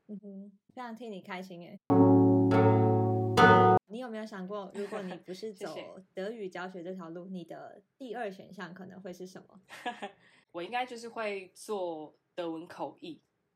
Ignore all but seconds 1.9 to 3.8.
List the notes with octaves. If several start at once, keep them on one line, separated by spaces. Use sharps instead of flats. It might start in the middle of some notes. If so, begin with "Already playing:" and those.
Already playing: A2 F#3 C#4
A2 F#3
A2 F#3 B3